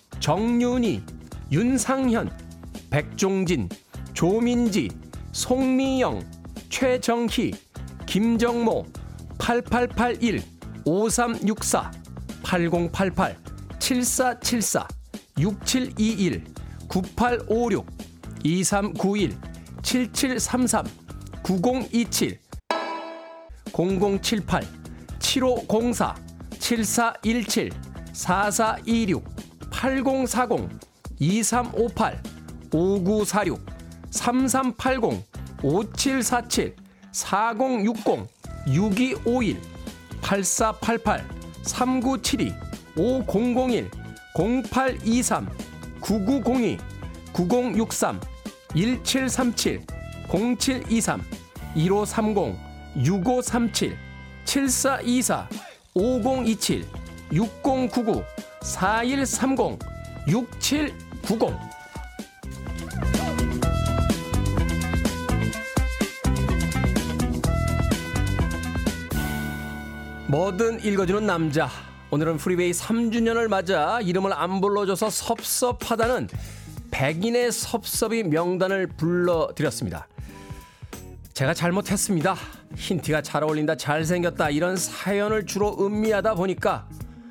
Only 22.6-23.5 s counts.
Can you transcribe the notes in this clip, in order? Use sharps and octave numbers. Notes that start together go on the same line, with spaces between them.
E4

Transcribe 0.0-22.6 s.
정윤희, 윤상현, 백종진, 조민지, 송미영, 최정희, 김정모, 8881, 5364, 8088, 7474, 6721, 9856, 2391, 7733